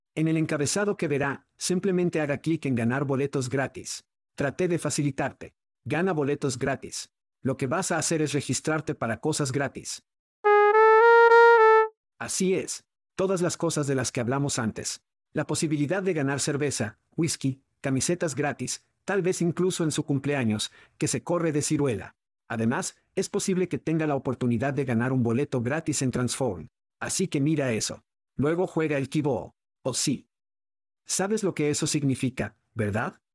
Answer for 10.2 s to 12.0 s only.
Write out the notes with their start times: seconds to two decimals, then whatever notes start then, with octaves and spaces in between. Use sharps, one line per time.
10.45 G#4
10.73 A4
11.01 A#4
11.30 A#4
11.58 A4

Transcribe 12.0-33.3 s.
Así es. Todas las cosas de las que hablamos antes. La posibilidad de ganar cerveza, whisky, camisetas gratis, tal vez incluso en su cumpleaños, que se corre de ciruela. Además, es posible que tenga la oportunidad de ganar un boleto gratis en Transform. Así que mira eso. Luego juega el kiboo. ¿O sí? ¿Sabes lo que eso significa, verdad?